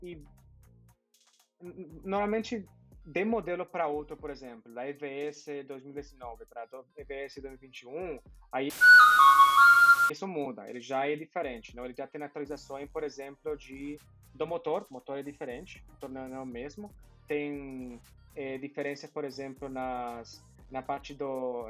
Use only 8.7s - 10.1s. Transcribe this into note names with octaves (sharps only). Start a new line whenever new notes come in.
F#6
D#6
C#6
C#6
F6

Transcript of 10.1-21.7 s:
isso muda, ele já é diferente, não? ele já tem atualizações, por exemplo, de do motor, o motor é diferente, o motor não é o mesmo, tem é, diferenças, por exemplo, nas na parte do